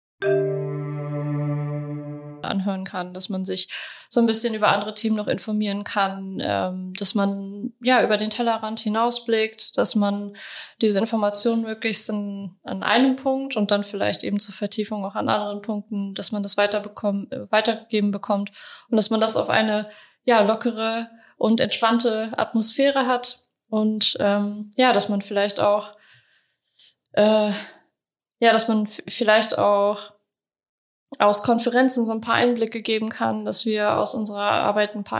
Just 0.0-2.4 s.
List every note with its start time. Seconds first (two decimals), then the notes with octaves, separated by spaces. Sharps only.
0.22 D3 G4 D#5 E5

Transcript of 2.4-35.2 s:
anhören kann, dass man sich so ein bisschen über andere Themen noch informieren kann, ähm, dass man ja über den Tellerrand hinausblickt, dass man diese Informationen möglichst in, an einem Punkt und dann vielleicht eben zur Vertiefung auch an anderen Punkten, dass man das weiterbekommt, äh, weitergegeben bekommt und dass man das auf eine ja lockere und entspannte Atmosphäre hat und ähm, ja, dass man vielleicht auch, äh, ja, dass man vielleicht auch aus Konferenzen so ein paar Einblicke geben kann, dass wir aus unserer Arbeit ein paar